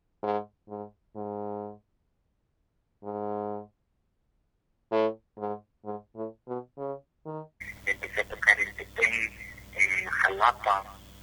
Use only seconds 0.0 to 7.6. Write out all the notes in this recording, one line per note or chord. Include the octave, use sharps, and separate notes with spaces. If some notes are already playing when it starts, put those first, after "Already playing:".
G#2
G#2
G#2
G#2
A2
G#2
G#2
A2
B2
C#3
D#3